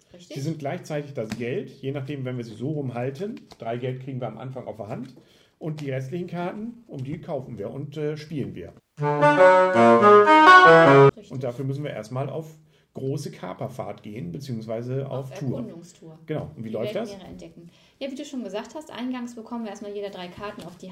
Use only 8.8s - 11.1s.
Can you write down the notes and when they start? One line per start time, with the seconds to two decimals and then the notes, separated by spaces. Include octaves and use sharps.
8.99 D3
9.21 D4
9.38 F#3
9.75 A#2
10.01 G#3
10.26 D#4
10.45 F#4
10.65 E3
10.85 C#3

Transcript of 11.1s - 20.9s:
Richtig. Und dafür müssen wir erstmal auf große Kaperfahrt gehen, beziehungsweise auf, Auf Tour. Erkundungstour. Genau. Und wie Die läuft das? Entdecken. Ja, wie du schon gesagt hast, eingangs bekommen wir erstmal jeder drei Karten auf die